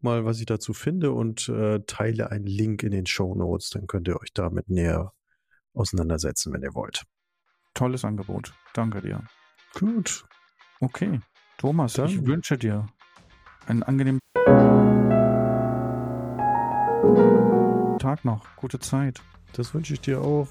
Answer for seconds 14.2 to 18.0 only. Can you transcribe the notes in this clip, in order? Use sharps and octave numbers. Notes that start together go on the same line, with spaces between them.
B4
C#2 B2 G#3 C#5
E5
G#5
A#5
G#5
A#4
B1 A#2 G#3 B3 G#4
B4
A#4
G#4
F#4